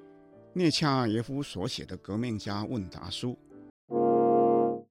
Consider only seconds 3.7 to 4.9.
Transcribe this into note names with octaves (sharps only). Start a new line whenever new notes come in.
G#2 C#3 A#3 F4